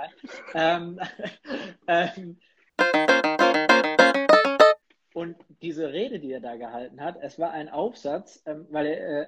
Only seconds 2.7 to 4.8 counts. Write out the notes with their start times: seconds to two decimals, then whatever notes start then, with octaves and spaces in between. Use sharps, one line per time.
2.79 F4 C5
2.94 D#3
3.08 A#3 C#4 F4 C5
3.24 D#3
3.39 A#3 C#4 F4 C5
3.54 D#3
3.69 A#3 C#4 F4 C5
3.84 D#3
3.99 A#3 C#4 F4 C5
4.14 C#4
4.29 A4 D#5
4.45 C#4
4.60 A4 D#5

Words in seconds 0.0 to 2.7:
nicht ein. Ähm, ähm,